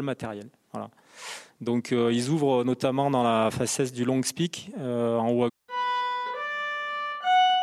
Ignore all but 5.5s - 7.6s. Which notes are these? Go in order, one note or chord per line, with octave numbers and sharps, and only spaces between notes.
B4
D5
F#5